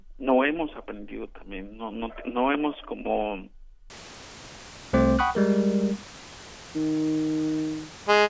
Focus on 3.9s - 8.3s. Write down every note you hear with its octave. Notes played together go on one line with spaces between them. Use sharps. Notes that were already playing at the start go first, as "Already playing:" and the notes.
C2 A3 C4 C5 D6
F#5 G5 B5 C#6 D#6 F#6
G3 G#3 A#4
D#3
G#3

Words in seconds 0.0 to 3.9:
no hemos aprendido también, no, no, no hemos como